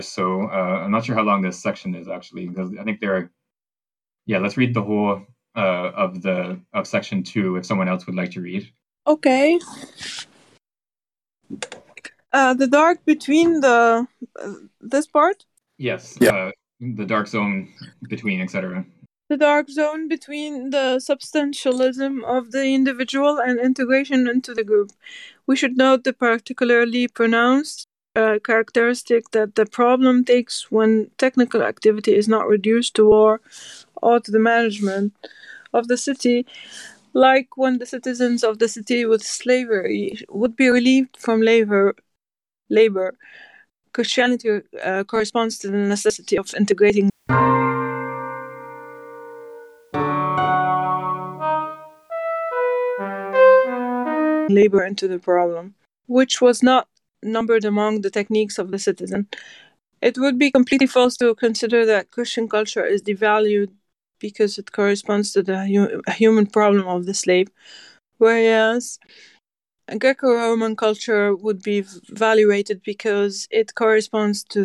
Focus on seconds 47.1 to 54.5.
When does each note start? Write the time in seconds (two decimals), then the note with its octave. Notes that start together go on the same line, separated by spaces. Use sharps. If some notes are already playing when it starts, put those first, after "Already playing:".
47.29 C3 D4 A#4 C5
49.94 D3 F#3
50.37 F#5
51.39 D#4
52.11 E5
52.52 B4
52.99 G3
53.34 C5
53.66 B3
54.05 D#4